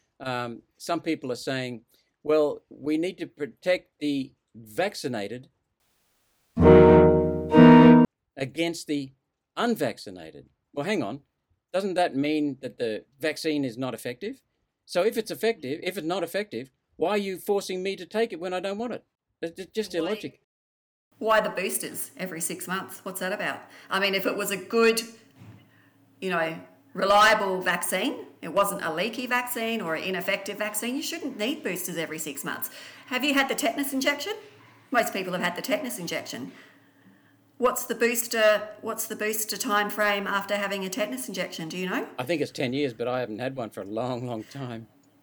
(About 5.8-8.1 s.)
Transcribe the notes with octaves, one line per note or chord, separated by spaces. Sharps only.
E2 D#3 F#3
E3 B3 D#4 A#4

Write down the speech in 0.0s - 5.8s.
um, some people are saying, well, we need to protect the vaccinated